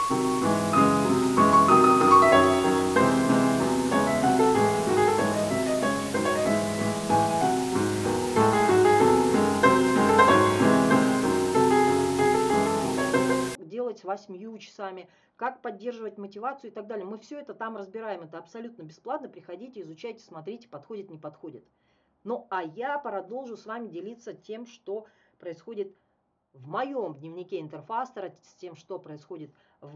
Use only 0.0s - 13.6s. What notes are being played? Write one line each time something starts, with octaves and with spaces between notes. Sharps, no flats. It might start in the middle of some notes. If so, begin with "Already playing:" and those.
Already playing: C#6
C3 D#3 F#3
G#2 E3 G#3
F#2 C#3 E3 G#3 D#6
C3 F#3
F#2 E3 G#3 C#6
C#6
C3 D#3 F#3 D#6
D#6
F#2 D#3 F#3 D#6
C#6
E5
F#2 D#3 F#3 C#5
F#2 D#3 F#3
C3 E3 G#3 C5
C3 E3 G#3
E2 C3 F#3
E2 C#3 G#3 C#5
E5
C3 F#3 F#5
A4
A2 E3 G#3 G#4
G#2 D#3 F#3 F#4
G#4
A4
G#2 E3 G#3 C#5
D#5
C3 F#3 E5
D#5
F#2 C#3 G#3 C#5
G#2 D#3 F#3 C5
C#5
D#5
G#2 E3 G#3 E5
A2 E3 G#3
A2 E3 G#3 G#5
C3 F#3 F#5
G#2 F#3
E2 D#3 F#3
A2 G#3 A4
G#4
G#2 F#3 F#4
G#4
E2 C3 F#3 A4
F#2 D#3 G#3
C3 F#3 C5
F#2 D#3 G#3
A4
C5
G#2 F#3 C#5
C3 E3 G#3
C3 D#3 G#3 C5
F#2 D#3 F#3
C3 F#3 A4
G#4
F#2 C#3 F#3
C3 F#3 G#4
A4
F#2 E3 G#3 G#4
A4
C3 D#3 F#3
C#5
C3 F#3 C5
C5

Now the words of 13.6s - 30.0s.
делать с 8 часами, как поддерживать мотивацию и так далее. Мы все это там разбираем. Это абсолютно бесплатно. Приходите, изучайте, смотрите, подходит, не подходит. Ну, а я продолжу с вами делиться тем, что происходит в моем дневнике интерфастера с тем, что происходит в